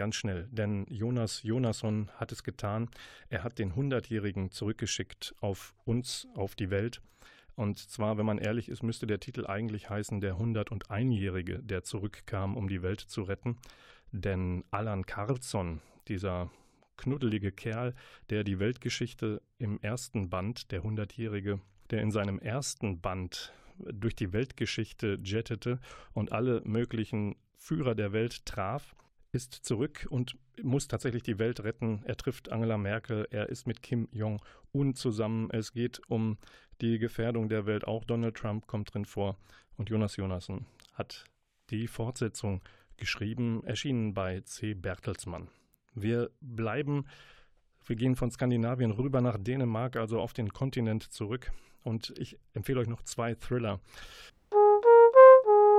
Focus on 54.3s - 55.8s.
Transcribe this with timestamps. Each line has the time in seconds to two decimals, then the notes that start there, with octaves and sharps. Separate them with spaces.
54.54 G#4
54.85 A#4
55.16 C5
55.46 G#4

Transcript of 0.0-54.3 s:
ganz schnell, denn Jonas Jonasson hat es getan. Er hat den Hundertjährigen zurückgeschickt auf uns, auf die Welt. Und zwar, wenn man ehrlich ist, müsste der Titel eigentlich heißen Der 101-Jährige, der zurückkam, um die Welt zu retten. Denn Allan Carlsson, dieser knuddelige Kerl, der die Weltgeschichte im ersten Band, der Hundertjährige, der in seinem ersten Band durch die Weltgeschichte jettete und alle möglichen Führer der Welt traf, ist zurück und muss tatsächlich die Welt retten. Er trifft Angela Merkel, er ist mit Kim Jong-un zusammen. Es geht um die Gefährdung der Welt. Auch Donald Trump kommt drin vor. Und Jonas Jonassen hat die Fortsetzung geschrieben, erschienen bei C. Bertelsmann. Wir bleiben, wir gehen von Skandinavien rüber nach Dänemark, also auf den Kontinent zurück. Und ich empfehle euch noch zwei Thriller.